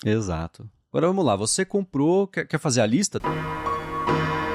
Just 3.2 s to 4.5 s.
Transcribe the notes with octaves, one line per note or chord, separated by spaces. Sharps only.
F2 D#3 B5
C#6
F2 D#3 B5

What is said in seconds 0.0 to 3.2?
Exato. Agora vamos lá, você comprou, quer, quer fazer a lista?